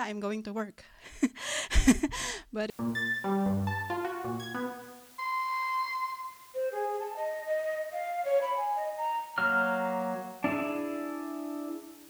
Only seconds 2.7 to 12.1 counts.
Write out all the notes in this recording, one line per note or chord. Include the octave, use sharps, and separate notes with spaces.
A#2
A6
G3
G2
A5
F4
F#4
A#2
G#6
B3
C6
C5
G#4
A5
D#5
D#5
F5
C#5
B5
G#5
D#5
A#5
F#3 A#3 F6
D4 E4 G#4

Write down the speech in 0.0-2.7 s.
I'm going to work." but